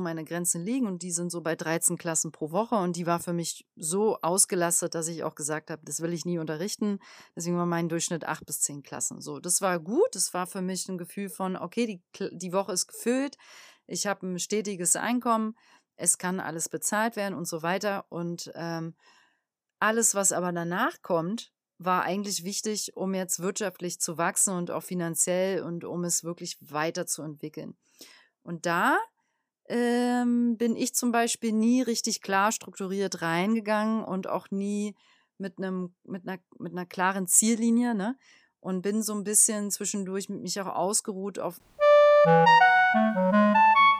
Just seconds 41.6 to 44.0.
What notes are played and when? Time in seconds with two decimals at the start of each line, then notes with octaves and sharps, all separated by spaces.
41.81 D5
42.26 E3
42.46 A#5
42.60 F#5
42.94 A3
43.15 F#3
43.32 G#3
43.55 A5
43.75 C#6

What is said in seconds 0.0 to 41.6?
meine Grenzen liegen und die sind so bei 13 Klassen pro Woche und die war für mich so ausgelastet, dass ich auch gesagt habe, das will ich nie unterrichten. Deswegen war mein Durchschnitt acht bis zehn Klassen. So, das war gut. Das war für mich ein Gefühl von, okay, die, die Woche ist gefüllt. Ich habe ein stetiges Einkommen. Es kann alles bezahlt werden und so weiter. Und ähm, alles, was aber danach kommt, war eigentlich wichtig, um jetzt wirtschaftlich zu wachsen und auch finanziell und um es wirklich weiterzuentwickeln. Und da ähm, bin ich zum Beispiel nie richtig klar strukturiert reingegangen und auch nie mit einem mit einer mit einer klaren Ziellinie, ne? Und bin so ein bisschen zwischendurch mit mich auch ausgeruht auf